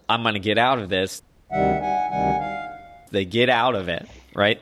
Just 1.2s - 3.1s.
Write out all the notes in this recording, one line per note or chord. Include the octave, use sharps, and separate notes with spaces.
D2 C3 D#3 G3 E5 F#5
F#5 G#5
D2 C3 D#3 G3 F#5 G#5
F5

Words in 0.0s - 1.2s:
I'm going to get out of this.